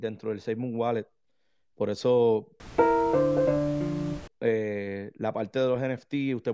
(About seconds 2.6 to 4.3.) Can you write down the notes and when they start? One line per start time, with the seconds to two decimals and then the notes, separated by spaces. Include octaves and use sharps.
2.78 E4 A#4
3.13 D3 C5
3.37 C5
3.47 D3 D5
3.81 F3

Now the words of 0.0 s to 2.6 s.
dentro del SafeMoon Wallet. Por eso,